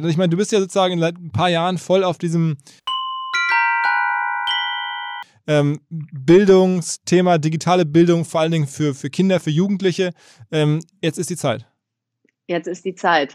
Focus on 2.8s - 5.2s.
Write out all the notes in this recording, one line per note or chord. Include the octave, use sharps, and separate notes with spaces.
C6 F#7
F6 B6 D7
A#5 G6 B6
G#5 B5 F#6
B6 F#7 G7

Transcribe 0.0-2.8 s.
Und ich meine, du bist ja sozusagen in ein paar Jahren voll auf diesem